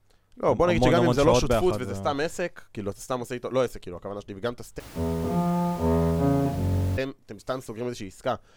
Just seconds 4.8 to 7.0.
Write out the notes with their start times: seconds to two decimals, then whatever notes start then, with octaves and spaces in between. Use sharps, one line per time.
4.96 E2
5.27 F3
5.79 E2
6.19 C#3
6.50 F#1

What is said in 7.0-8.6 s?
אתם סתם סוגרים איזושהי עסקה,